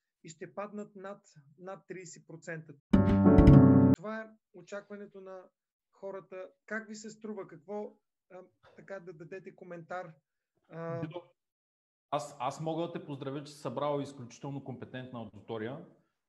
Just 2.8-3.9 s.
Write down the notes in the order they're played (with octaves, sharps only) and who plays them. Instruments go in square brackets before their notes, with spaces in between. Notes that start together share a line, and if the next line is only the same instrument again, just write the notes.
[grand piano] G2 [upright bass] F#3
[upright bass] G3
[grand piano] D3 F#3 A3 C#4
[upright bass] E3
C#3
[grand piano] G2 [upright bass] C3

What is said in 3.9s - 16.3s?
Това е очакването на хората. Как ви се струва? Какво така да дадете коментар? Аз, аз мога да те поздравя, че си събрал изключително компетентна аудитория,